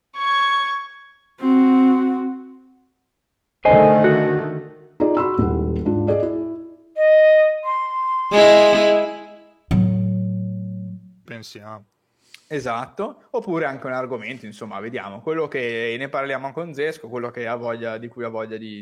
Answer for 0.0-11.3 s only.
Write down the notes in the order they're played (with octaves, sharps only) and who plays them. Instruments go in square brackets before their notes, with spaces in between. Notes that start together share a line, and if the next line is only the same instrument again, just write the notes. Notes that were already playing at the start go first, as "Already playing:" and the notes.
[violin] C#6 G#6
[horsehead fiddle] C4 F#4
[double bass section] D3 D#3 A3 [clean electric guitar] C5 D#5 G#5
[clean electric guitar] F#4
[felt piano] D#4 F4 G#4 D5
F#4 B5 C6 E6
D#1 D#2 G#3 E4 F#5
G#2 D4 F4
G#4 D5 D#5
E4
[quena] D#5
C6
[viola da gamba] G#3 E4
[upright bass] A2 F#3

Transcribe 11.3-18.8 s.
pensiamo. Esatto, oppure anche un argomento, insomma, vediamo, quello che ne parliamo con Zesco, quello che ha voglia, di cui ha voglia di,